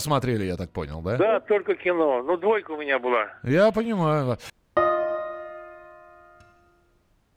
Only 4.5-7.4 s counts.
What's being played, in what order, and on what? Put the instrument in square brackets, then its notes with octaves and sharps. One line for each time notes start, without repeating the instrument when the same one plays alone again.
[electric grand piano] F4 [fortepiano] D#5